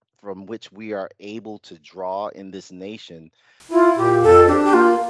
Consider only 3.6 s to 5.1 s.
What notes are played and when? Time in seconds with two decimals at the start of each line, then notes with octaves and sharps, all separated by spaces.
3.71 E4 F4
3.97 A#2 G4
4.22 F2 A4
4.48 D4 G4
4.65 G4
4.73 A#3 F4